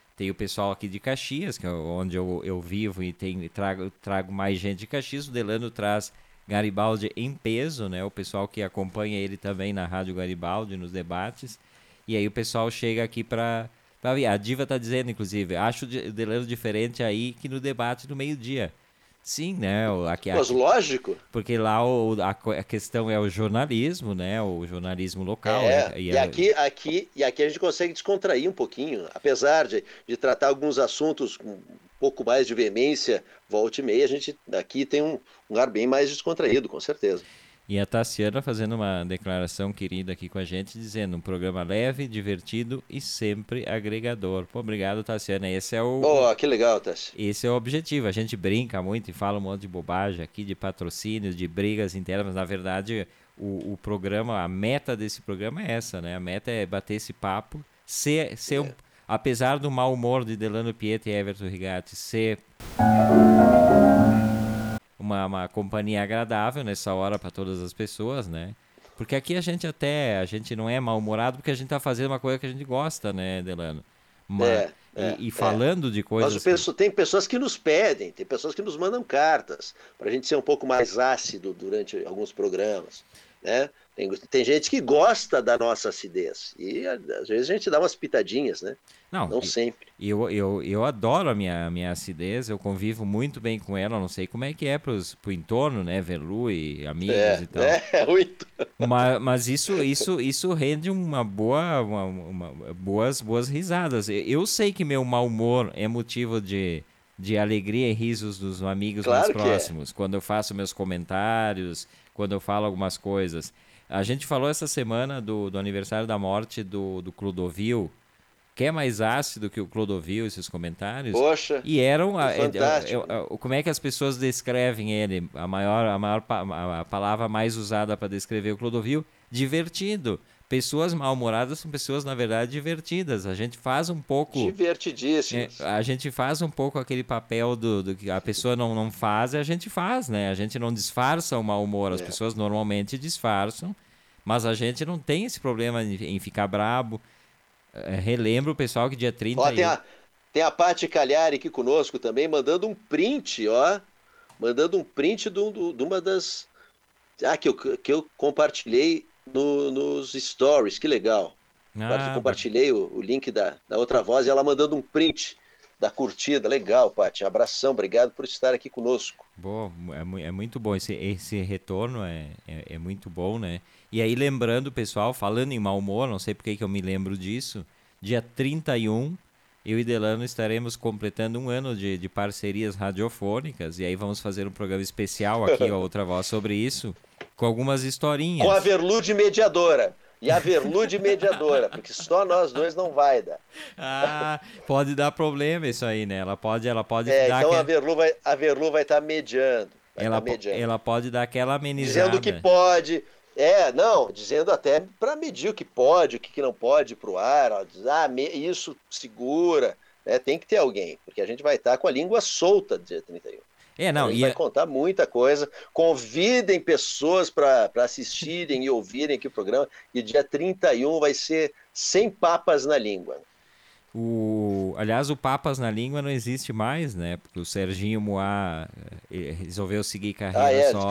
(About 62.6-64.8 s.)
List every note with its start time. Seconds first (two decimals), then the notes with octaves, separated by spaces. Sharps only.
62.79 A2 F#5 G#5
62.98 D5 E5
63.09 F#3 A3 D4 F4
63.18 E5 F#5
63.38 E2 D#5 F5
63.53 D#5 F5
63.68 B2 G#3 C#4 D#5 F5
63.83 F5 G5
63.98 A2